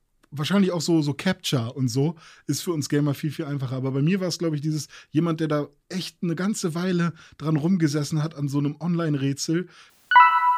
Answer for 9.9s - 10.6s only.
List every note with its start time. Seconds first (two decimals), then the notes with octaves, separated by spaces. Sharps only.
10.11 F#6
10.16 B5
10.20 E6